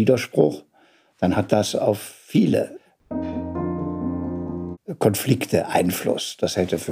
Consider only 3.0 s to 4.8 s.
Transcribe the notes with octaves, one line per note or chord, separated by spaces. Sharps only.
F2 D#4
F2
D3 F3 F4
D3
F2
F3
F3